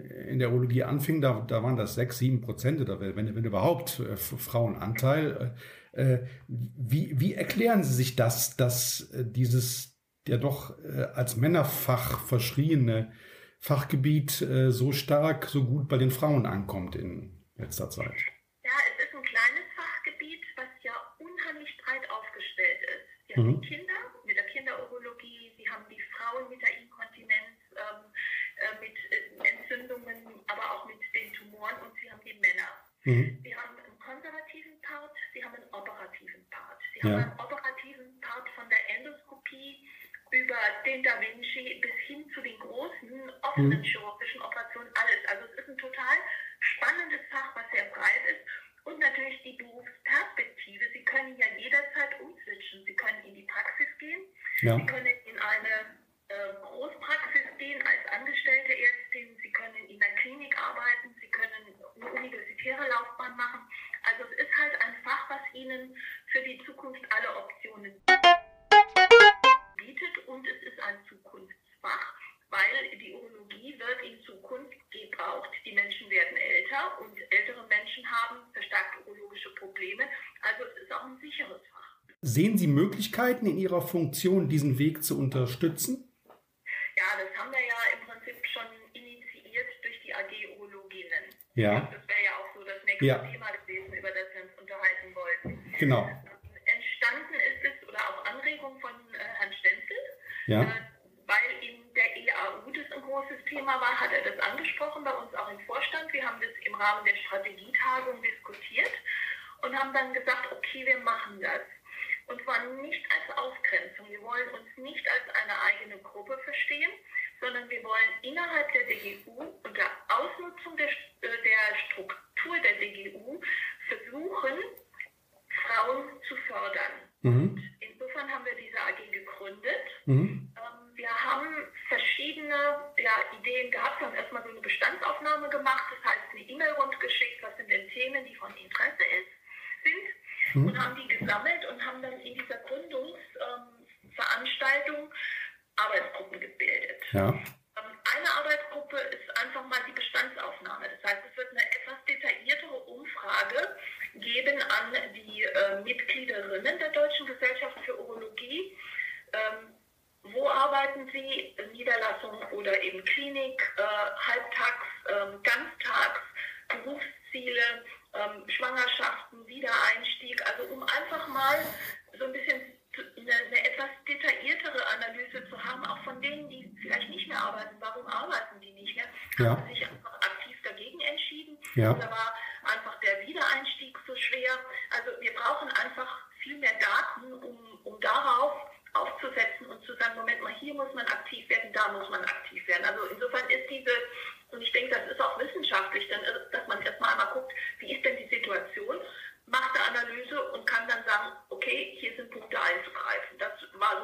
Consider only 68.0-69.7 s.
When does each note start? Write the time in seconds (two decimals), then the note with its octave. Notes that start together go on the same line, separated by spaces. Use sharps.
68.08 F#4
68.24 F4
68.72 G#4
68.96 F#4
69.11 A#4
69.20 G#4
69.44 C5